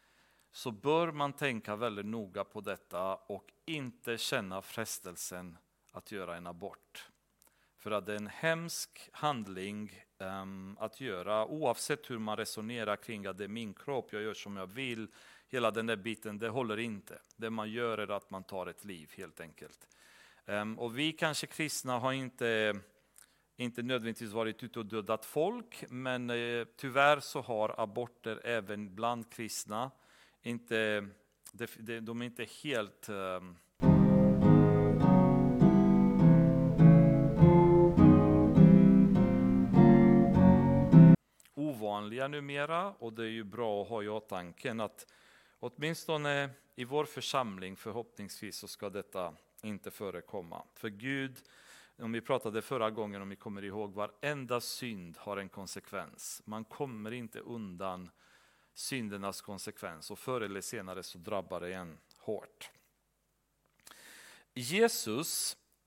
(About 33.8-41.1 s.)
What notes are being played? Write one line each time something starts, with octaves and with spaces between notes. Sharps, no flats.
F2 C3 D#3 G3
G#2 D#3 G#3 B3
C#3 F#3 B3
D3 G3 B3 E4
C3 E3 A3
C#3 E3 A3
F2 D3 F3
F#2 D#3 G#3 B3 D#4
E3 G3 C4
A#2 G3 C4
D3 G3 A#3 C#4 F4
F#2 C#3 F#3 A#3 D4
C3 E3 G3 C4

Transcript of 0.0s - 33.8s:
så bör man tänka väldigt noga på detta och inte känna frestelsen att göra en abort. För att det är en hemsk handling um, att göra oavsett hur man resonerar kring att det är min kropp, jag gör som jag vill. Hela den där biten, det håller inte. Det man gör är att man tar ett liv helt enkelt. Um, och vi kanske kristna har inte, inte nödvändigtvis varit ute och dödat folk, men eh, tyvärr så har aborter även bland kristna inte, de är inte helt eh,